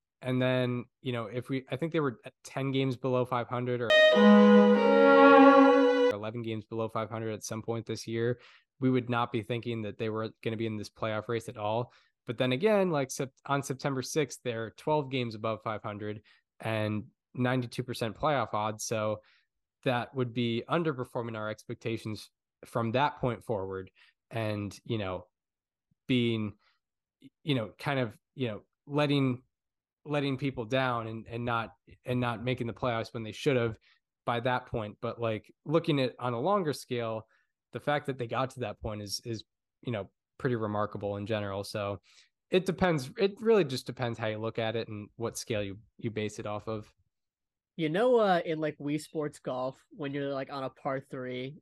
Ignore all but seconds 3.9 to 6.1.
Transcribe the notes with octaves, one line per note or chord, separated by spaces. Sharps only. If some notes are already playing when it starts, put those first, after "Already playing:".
Already playing: D#5
G#3 B4
C#4 A#4
B4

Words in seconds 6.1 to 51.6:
11 games below 500 at some point this year, we would not be thinking that they were going to be in this playoff race at all. But then again, like on September 6th, they're 12 games above 500 and 92% playoff odds. So that would be underperforming our expectations from that point forward. And, you know, being, you know, kind of, you know, letting letting people down and and not and not making the playoffs when they should have by that point. But like looking at on a longer scale, the fact that they got to that point is is you know pretty remarkable in general. So it depends. It really just depends how you look at it and what scale you you base it off of. you know, uh, in like Wii Sports Golf, when you're like on a par three